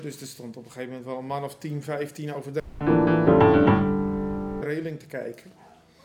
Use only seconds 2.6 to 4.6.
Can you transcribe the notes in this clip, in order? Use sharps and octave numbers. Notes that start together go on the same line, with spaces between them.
D3
A2 E3 F3 A#3 D4
E3
F2 D3 G3 A3 C#4 F4
A2
G2
A2 D3 G3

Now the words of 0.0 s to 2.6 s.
Dus er stond op een gegeven moment wel een man of 10, 15 over de